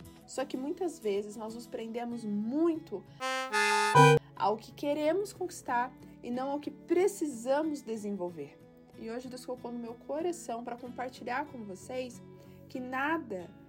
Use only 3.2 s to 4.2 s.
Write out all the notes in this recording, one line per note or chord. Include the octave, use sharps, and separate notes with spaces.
C4
G#3 A5
D3 C4 A#4 B4 G5 B5